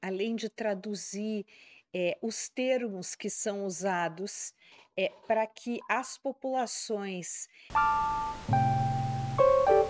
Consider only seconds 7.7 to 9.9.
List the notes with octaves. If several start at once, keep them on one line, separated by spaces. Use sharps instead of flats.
A5 D6 F6
A2 C3 G5
C5 C#5 C#6
G4 A4 D5 G5